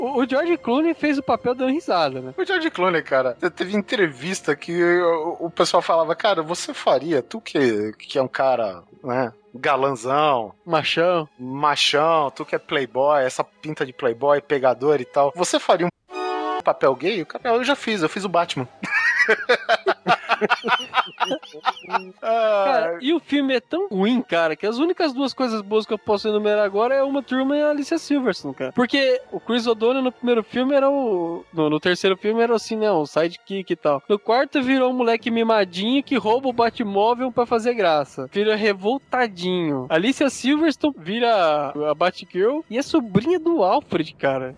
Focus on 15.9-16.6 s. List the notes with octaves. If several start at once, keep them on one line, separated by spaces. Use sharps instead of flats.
D#4 F#4 A4 D#6